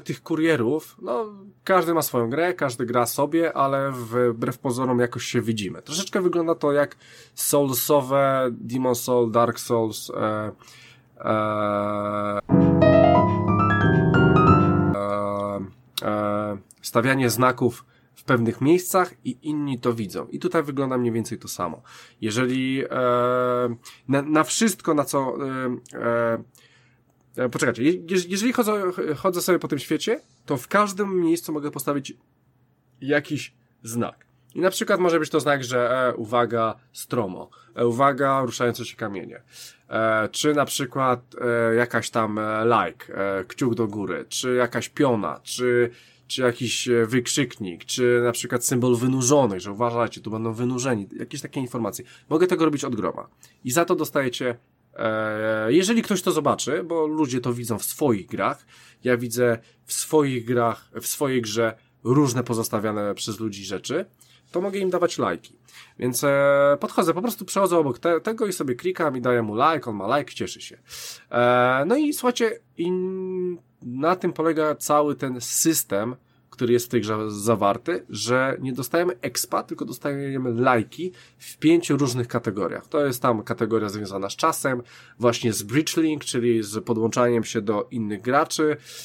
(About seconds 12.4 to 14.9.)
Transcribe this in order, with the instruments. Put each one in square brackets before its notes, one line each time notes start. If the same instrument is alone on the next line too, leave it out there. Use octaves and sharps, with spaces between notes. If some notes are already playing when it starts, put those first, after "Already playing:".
[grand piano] F#2 C#3 E3
F#2 C#3 E3 D#5
E5
F5
G#2 F3 B5
G#2 F3 D6
E6
G#6
E2 C3 D#3 F#3 G6
E2 C3 D#3 F#3 F6
D#6
G2 D3 F3 E6